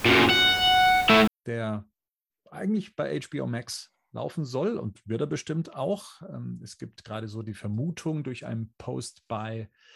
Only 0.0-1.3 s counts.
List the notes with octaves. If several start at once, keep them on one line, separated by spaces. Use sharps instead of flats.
F#2 A#2
F#5
A3 E4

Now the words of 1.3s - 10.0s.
der eigentlich bei HBO Max laufen soll und wird er bestimmt auch. Ähm, es gibt gerade so die Vermutung durch einen Post bei